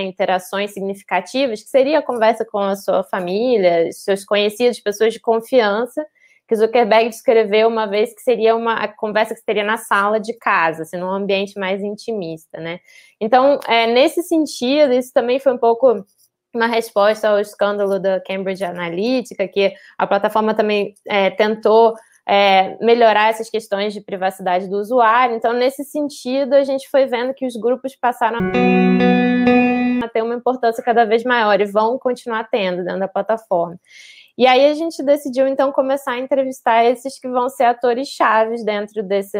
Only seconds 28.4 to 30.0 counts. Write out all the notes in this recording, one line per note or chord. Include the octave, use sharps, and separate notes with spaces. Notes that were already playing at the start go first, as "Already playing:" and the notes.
Already playing: F#3
B3
B3
B3